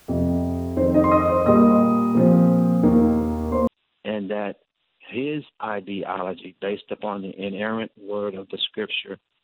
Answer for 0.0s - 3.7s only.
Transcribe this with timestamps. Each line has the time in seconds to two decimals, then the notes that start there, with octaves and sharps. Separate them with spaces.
0.08 F2 C3 F3
0.77 F2 D#3 C4 C5
0.94 D#4 D#5
1.04 C6
1.11 D#5 D#6
1.29 C5 C6
1.46 A#2 G3 A#3 D#5 D#6
2.15 A#2 F3 C4
2.83 D#2 D#3 A#3
3.51 A#3 C5 C6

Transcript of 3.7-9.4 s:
and that His ideology, based upon the inerrant word of the Scripture,